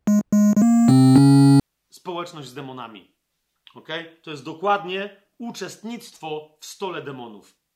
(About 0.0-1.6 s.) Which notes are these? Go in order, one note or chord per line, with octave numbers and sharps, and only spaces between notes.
G#3
G#3
G#3
A#3
C3 C4
C#3 C#4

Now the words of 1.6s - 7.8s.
społeczność z demonami. ok? To jest dokładnie uczestnictwo w stole demonów.